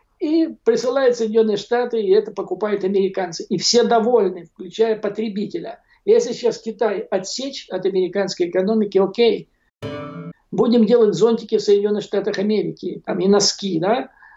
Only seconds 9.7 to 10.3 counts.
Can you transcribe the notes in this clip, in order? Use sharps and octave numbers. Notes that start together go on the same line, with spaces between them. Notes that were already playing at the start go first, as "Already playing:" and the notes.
D3 C4
D4
E3
F3